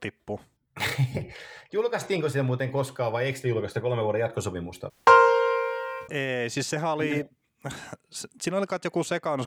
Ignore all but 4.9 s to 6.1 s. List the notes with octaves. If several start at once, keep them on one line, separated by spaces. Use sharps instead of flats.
A#4 C5 C6 F6